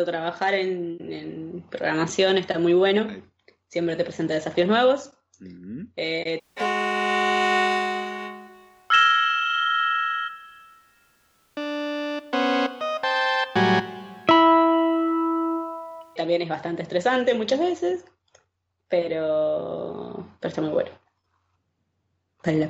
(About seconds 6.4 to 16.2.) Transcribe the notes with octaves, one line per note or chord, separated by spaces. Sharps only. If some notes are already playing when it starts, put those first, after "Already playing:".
G#3 F#4
E6 F6 G#6 A#6 E7 G7
D4
B3 C#4 C5 F#5
D#5
C5 G5 A5
A2 F#3 G3 F#4 G#5
E4 E5 B5